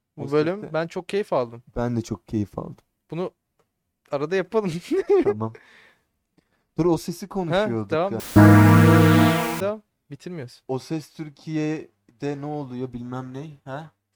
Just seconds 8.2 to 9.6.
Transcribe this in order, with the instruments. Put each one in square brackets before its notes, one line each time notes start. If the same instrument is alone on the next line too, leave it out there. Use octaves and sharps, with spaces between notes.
[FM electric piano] G#2 D#4 [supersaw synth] E3 A#3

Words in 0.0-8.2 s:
Bu O bölüm sette- ben çok keyif aldım. ben de çok keyif aldım. Bunu arada yapalım. tamam. Dur o sesi ha, konuşuyorduk devam ya.